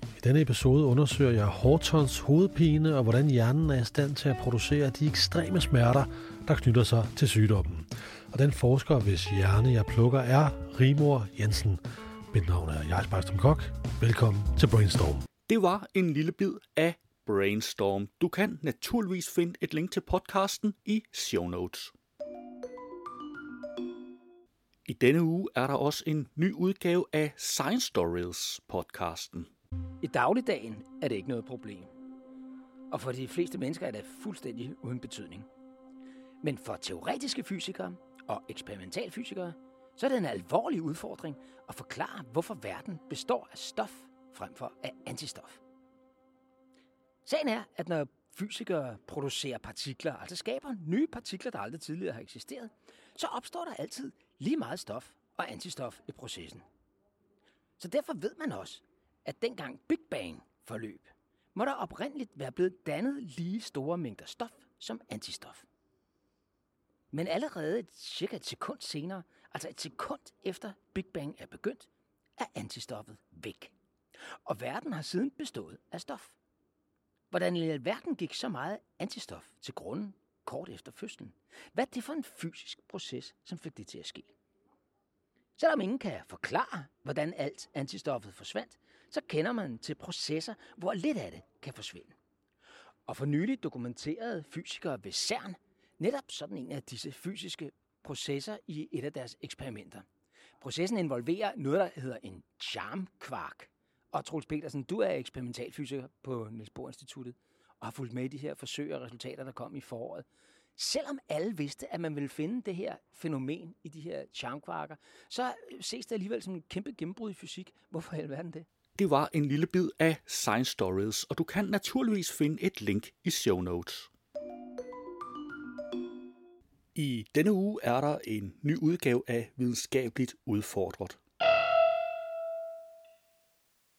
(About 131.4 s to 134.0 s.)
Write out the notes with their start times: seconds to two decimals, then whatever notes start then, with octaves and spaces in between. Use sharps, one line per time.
131.41 E5 F5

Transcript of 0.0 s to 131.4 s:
I denne episode undersøger jeg Hortons hovedpine og hvordan hjernen er i stand til at producere de ekstreme smerter, der knytter sig til sygdommen. Og den forsker, hvis hjerne jeg plukker, er Rimor Jensen. Mit navn er Jais Bakstrøm Kok. Velkommen til Brainstorm. Det var en lille bid af Brainstorm. Du kan naturligvis finde et link til podcasten i show notes. I denne uge er der også en ny udgave af Science Stories podcasten. I dagligdagen er det ikke noget problem. Og for de fleste mennesker er det fuldstændig uden betydning. Men for teoretiske fysikere og eksperimentalfysikere, så er det en alvorlig udfordring at forklare, hvorfor verden består af stof frem for af antistof. Sagen er, at når fysikere producerer partikler, altså skaber nye partikler, der aldrig tidligere har eksisteret, så opstår der altid lige meget stof og antistof i processen. Så derfor ved man også, at dengang Big Bang forløb, må der oprindeligt være blevet dannet lige store mængder stof som antistof. Men allerede et, cirka et sekund senere, altså et sekund efter Big Bang er begyndt, er antistoffet væk. Og verden har siden bestået af stof. Hvordan i alverden gik så meget antistof til grunden kort efter fødslen? Hvad er det for en fysisk proces, som fik det til at ske? Selvom ingen kan forklare, hvordan alt antistoffet forsvandt, så kender man til processer, hvor lidt af det kan forsvinde. Og for nylig dokumenterede fysikere ved CERN netop sådan en af disse fysiske processer i et af deres eksperimenter. Processen involverer noget, der hedder en charmkvark. Og Troels Petersen, du er eksperimentalfysiker på Niels Bohr Instituttet og har fulgt med i de her forsøg og resultater, der kom i foråret. Selvom alle vidste, at man ville finde det her fænomen i de her charmkvarker, så ses det alligevel som en kæmpe gennembrud i fysik. Hvorfor i alverden det? Det var en lille bid af Science Stories, og du kan naturligvis finde et link i show notes. I denne uge er der en ny udgave af Videnskabeligt Udfordret.